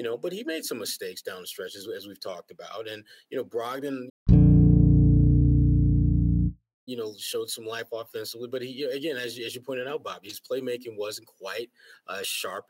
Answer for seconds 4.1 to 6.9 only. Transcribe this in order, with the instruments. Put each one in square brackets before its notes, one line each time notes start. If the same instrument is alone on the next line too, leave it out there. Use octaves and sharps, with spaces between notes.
[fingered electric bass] A#1 F2 D3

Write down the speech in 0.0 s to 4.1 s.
know, but he made some mistakes down the stretch as, as we've talked about, and you know, Brogdon,